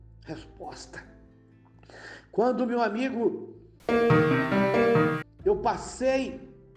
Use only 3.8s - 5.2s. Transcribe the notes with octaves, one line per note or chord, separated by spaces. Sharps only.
A#3
D#3
C3
G3
A#3
D#3